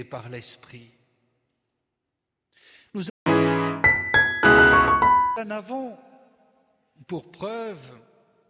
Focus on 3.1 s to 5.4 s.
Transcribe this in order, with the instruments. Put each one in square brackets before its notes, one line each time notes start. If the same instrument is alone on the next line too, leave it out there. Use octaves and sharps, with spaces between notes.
[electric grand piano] G#2 E3 C#4 E4 G#4
[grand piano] B6
G#6
[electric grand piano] C#2 B2 G#3 E4 G#4 [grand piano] F#6
[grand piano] F#6
C#6
C#6
B5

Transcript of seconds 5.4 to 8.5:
en avons pour preuve